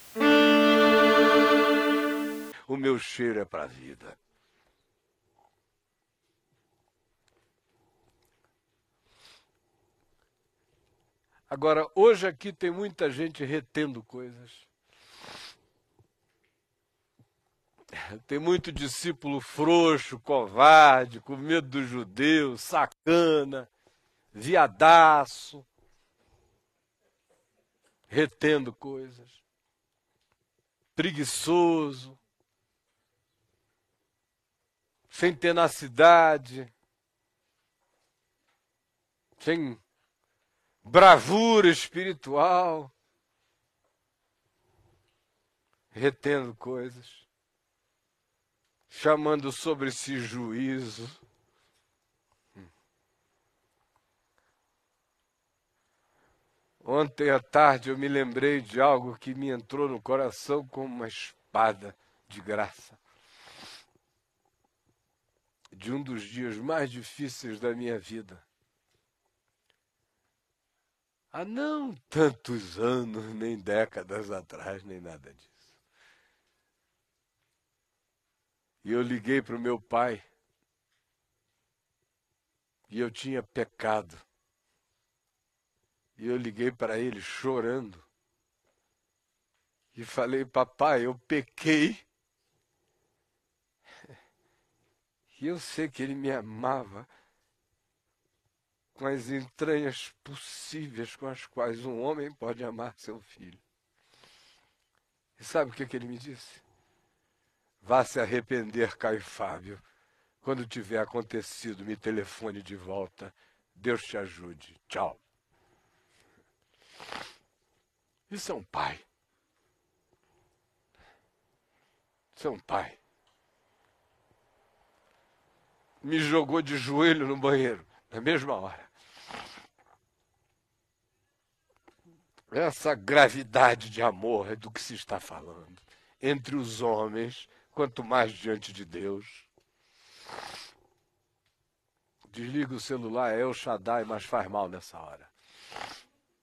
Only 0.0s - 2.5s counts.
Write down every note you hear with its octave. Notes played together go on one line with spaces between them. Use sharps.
A3 D4